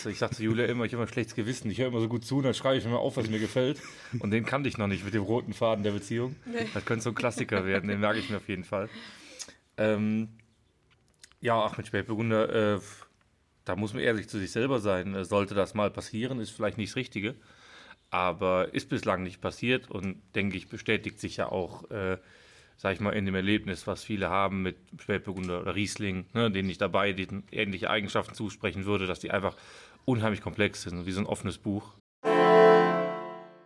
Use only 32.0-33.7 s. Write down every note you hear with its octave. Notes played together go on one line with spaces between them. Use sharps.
D3 F3 A3 C4 E4